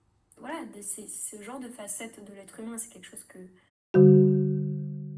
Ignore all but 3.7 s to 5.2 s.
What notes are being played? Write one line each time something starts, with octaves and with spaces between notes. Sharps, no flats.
D3 G3 F#4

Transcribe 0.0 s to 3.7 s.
Voilà, des, ce genre de facettes de l'être humain, c'est quelque chose que,